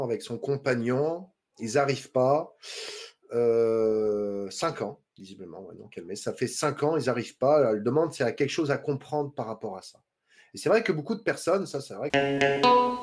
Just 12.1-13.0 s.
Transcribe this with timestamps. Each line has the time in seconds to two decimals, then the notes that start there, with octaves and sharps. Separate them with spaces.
12.14 C#3
12.41 C#3
12.63 B3